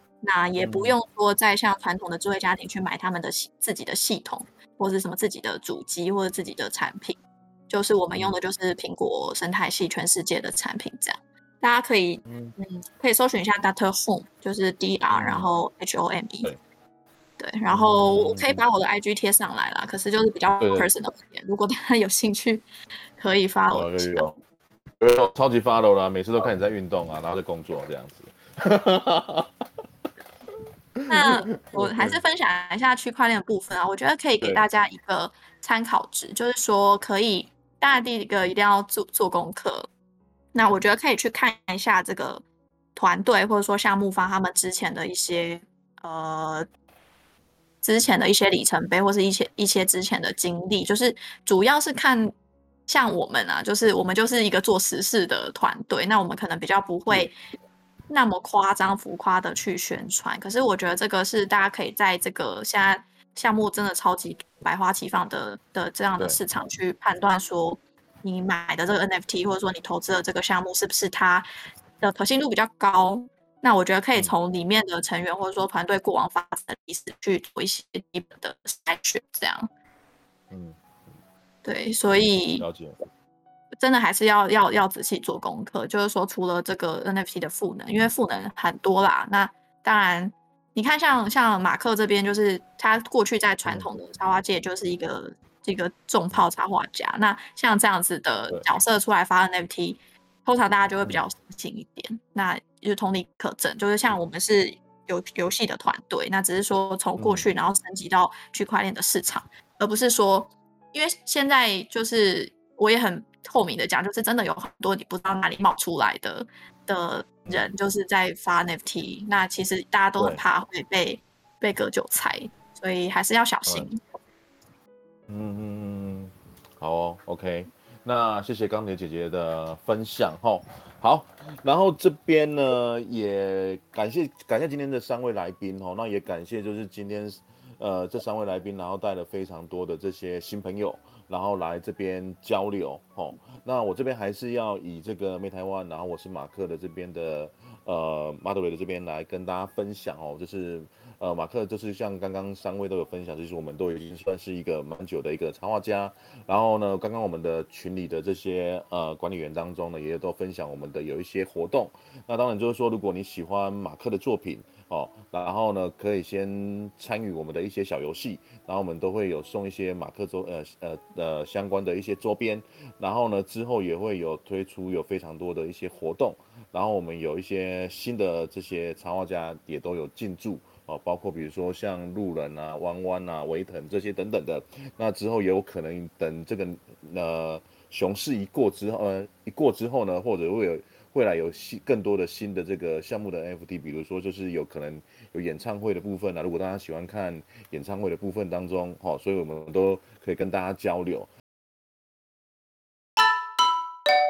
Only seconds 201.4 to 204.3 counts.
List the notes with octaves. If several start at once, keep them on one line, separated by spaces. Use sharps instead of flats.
A5 B5 E6 A6
B5 E6
D5 F#5